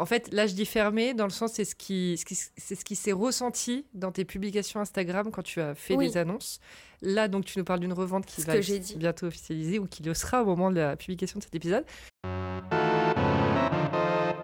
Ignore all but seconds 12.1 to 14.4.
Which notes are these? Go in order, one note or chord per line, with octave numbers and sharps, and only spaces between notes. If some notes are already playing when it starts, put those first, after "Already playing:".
F#2
D#3 E3 A3 F4 F#4 A4
F2 G#2 C#3 A3 B3
E3 C4 C#4 E5 A#5
D3 D#3 F3
D#3 F3 A4 C5 D#5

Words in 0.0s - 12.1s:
En fait, là, je dis fermer, dans le sens, c'est ce qui, ce qui- c'est ce qui s'est ressenti dans tes publications Instagram quand tu as fait Oui. des annonces. Là, donc, tu nous parles d'une revente qui Ce va dit. bientôt officialiser ou qui le sera au moment de la publication de cet épisode.